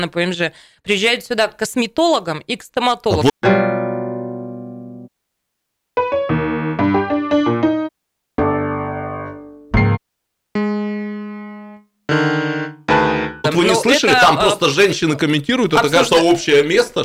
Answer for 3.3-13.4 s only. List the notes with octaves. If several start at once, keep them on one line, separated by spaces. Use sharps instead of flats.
B2 F#3 G3 F4
B4
C#5
D#2
G2
G4
D4
D4
A#2
D#4
G1 D4 A4 D5
C#2 G#2 F3 A#3 C7
G#3
D3 D#3
D2 D#3 G#4 B4 A5 F#6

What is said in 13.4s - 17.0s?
Вот вы не Но слышали, это, там а, просто женщины комментируют, это, кажется, общее место,